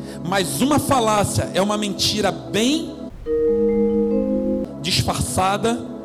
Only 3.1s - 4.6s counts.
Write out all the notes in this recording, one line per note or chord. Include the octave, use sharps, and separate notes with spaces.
D#4 A#4
G#3
G#3
D#4
C4 C5
F4